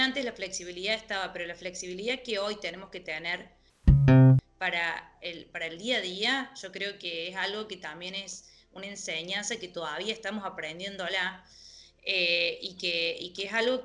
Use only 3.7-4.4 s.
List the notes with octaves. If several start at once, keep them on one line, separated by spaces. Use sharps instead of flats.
C#3
C3